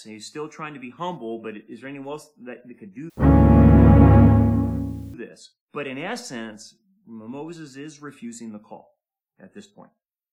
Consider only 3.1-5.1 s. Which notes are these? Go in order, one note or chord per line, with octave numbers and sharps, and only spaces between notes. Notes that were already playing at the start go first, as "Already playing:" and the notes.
D2 G#2 E3 A#3 C#4